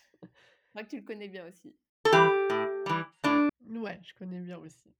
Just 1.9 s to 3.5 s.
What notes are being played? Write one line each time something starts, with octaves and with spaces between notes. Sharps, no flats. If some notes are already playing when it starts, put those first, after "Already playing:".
A4
E3 G3 G4
A2
E3 G3
A2 D4